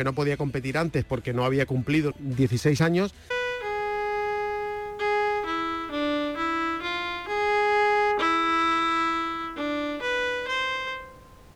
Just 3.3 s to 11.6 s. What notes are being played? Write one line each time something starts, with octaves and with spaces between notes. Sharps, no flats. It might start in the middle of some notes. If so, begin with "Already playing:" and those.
Already playing: B4
G#4
G#4
E4
D4
E4
F4
G#4
E4
D4
B4
C5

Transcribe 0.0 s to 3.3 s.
no podía competir antes porque no había cumplido 16 años,